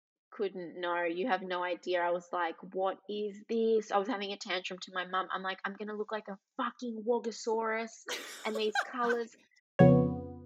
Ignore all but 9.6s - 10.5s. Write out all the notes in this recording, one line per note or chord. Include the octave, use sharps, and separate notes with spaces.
F2 C#3 F3 B3 C#5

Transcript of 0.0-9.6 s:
couldn't know. You have no idea. I was like, what is this? I was having a tantrum to my mum. I'm like, I'm going to look like a fucking Wogosaurus. And these colors,